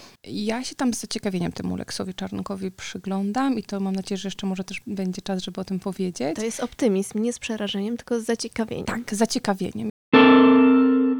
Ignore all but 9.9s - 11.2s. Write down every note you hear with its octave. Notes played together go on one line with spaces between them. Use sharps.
C4 A4 A#4